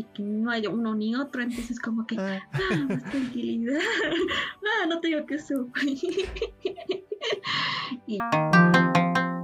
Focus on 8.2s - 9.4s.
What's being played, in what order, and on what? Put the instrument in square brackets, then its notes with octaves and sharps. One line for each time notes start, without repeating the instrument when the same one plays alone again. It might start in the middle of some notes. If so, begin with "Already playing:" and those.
Already playing: [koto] A#3
D#3
[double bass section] F3 [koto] G4
[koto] C4
F3
C4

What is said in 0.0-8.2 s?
que no hay uno ni otro, entonces como que, Ay, ah, más tranquilidad, ah, no tengo que sufrir. y